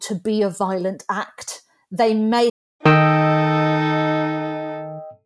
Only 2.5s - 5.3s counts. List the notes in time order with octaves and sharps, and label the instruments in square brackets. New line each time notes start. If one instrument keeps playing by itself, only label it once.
[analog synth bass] D#3 [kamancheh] D#4 A4 [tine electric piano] D#5 G5 E6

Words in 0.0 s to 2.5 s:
to be a violent act. They may